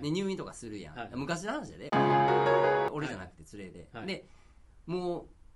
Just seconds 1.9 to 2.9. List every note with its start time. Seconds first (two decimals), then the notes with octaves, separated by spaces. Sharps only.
1.92 C#2 C#3 F4 G#4
2.10 F4 G#4
2.28 F#4 A#4
2.46 A#4 C#5
2.63 G#4 B4